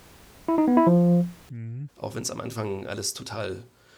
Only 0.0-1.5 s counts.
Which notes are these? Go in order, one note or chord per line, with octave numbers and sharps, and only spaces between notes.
E4
D#4
B3
E4
F3